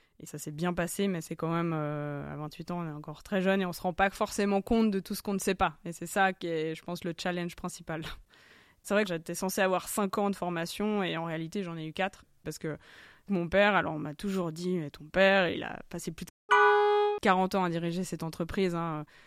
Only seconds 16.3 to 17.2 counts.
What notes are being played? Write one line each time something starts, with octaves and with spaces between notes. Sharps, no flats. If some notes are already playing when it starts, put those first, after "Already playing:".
G#4 B5 D6 F#6